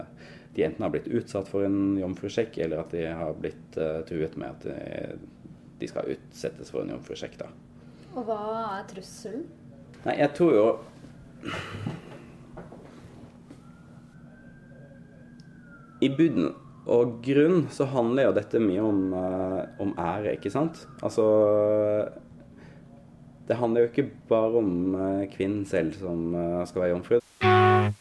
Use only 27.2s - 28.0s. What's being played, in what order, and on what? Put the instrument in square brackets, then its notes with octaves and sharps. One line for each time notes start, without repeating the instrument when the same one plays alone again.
[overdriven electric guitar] G#2 [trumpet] F#4